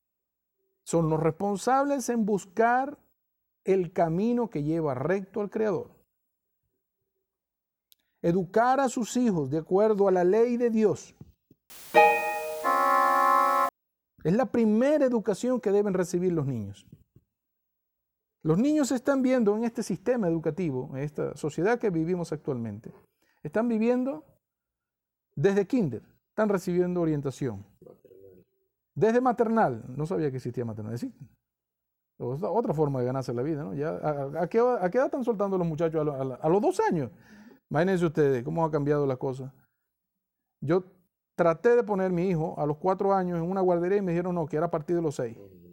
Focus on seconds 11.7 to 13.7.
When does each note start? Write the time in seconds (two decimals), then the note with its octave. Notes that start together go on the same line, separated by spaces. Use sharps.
11.94 A#4 D#5 G#5
12.64 C4 C#4 F4